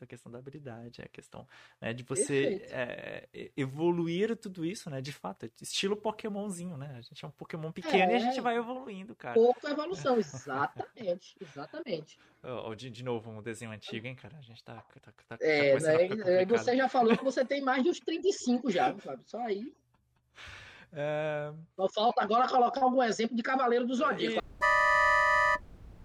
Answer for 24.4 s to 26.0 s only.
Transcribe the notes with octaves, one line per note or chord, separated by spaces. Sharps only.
D5 D#5 B5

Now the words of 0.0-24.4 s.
à questão da habilidade, a questão né, de você é, evoluir tudo isso, né, de fato, estilo Pokémonzinho, né, a gente é um Pokémon pequeno é, e a gente vai evoluindo, cara. Pouco evolução, exatamente, exatamente. Oh, de, de novo, um desenho antigo, hein, cara, a gente tá... tá, tá é, tá né, você já falou que você tem mais de uns 35 já, Fábio, só aí... É... Só falta agora colocar algum exemplo de Cavaleiro do Zodíaco.